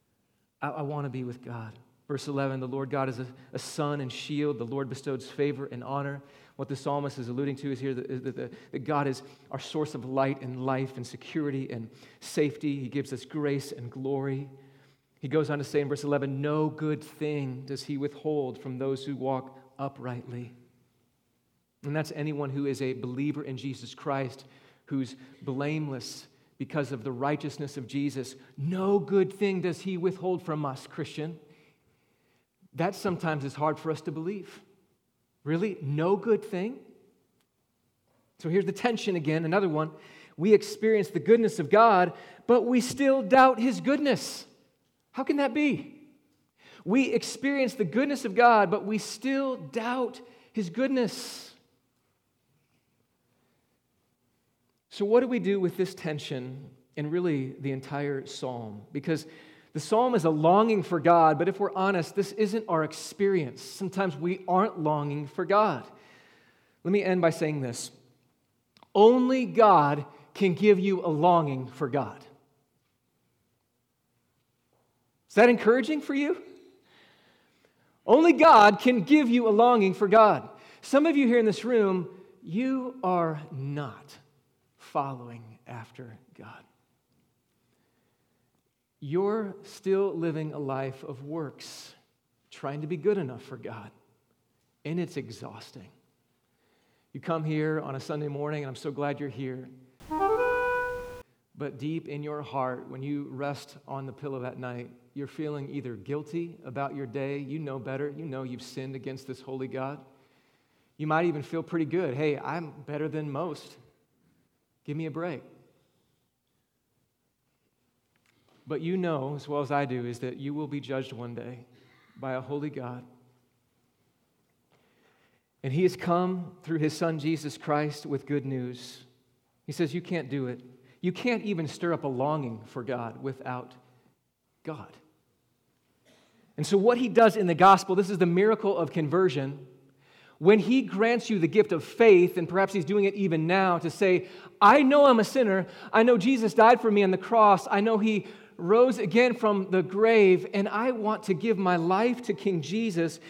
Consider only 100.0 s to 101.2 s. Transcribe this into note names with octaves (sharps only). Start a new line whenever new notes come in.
D#4
G4
A4
B4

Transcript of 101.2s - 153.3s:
But deep in your heart, when you rest on the pillow that night, you're feeling either guilty about your day, you know better, you know you've sinned against this holy God. You might even feel pretty good. Hey, I'm better than most. Give me a break. But you know, as well as I do, is that you will be judged one day by a holy God. And He has come through His Son, Jesus Christ, with good news. He says, You can't do it. You can't even stir up a longing for God without God. And so, what He does in the gospel, this is the miracle of conversion. When He grants you the gift of faith, and perhaps He's doing it even now to say, I know I'm a sinner. I know Jesus died for me on the cross. I know He rose again from the grave, and I want to give my life to King Jesus.